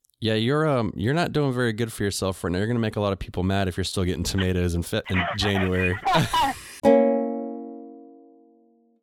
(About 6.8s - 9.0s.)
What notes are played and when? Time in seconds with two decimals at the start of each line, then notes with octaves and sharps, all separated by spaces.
6.83 A#3 C#4 E4